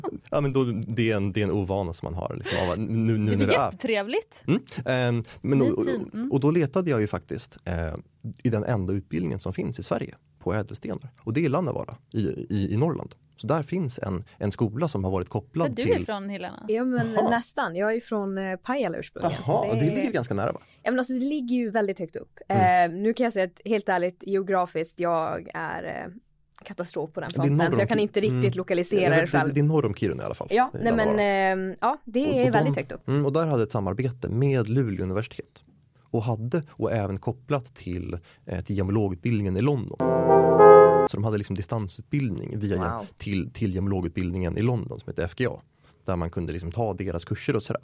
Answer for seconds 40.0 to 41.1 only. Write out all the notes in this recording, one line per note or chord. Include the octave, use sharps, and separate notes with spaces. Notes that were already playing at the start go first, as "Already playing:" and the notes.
Already playing: F2 C3 E3
G4 A#4
G#4 C5